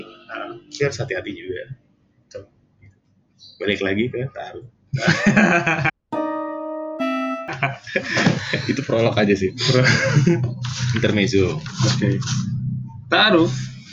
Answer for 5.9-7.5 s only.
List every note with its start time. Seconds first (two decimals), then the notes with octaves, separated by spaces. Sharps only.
6.12 D#4 D5 D#5
7.00 C4 E5